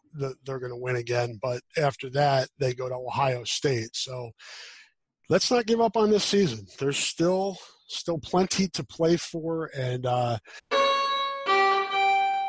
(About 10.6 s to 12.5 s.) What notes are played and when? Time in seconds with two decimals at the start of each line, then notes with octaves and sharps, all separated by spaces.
10.71 C#5
11.46 G4
11.91 G5